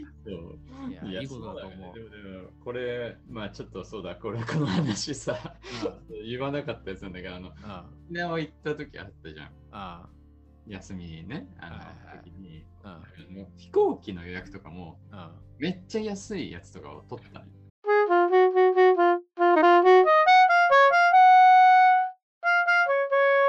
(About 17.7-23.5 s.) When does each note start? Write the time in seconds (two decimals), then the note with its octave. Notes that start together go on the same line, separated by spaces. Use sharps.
17.87 G#4
18.09 F4
18.30 F#4
18.53 F#4
18.75 F#4
18.97 F4
19.39 F4
19.56 D#4
19.62 F4
19.84 F#4
20.05 D#5
20.27 F#5
20.50 F5
20.71 C#5
20.92 F5
21.14 F#5
22.45 F5
22.67 F5
22.88 C#5
23.11 C#5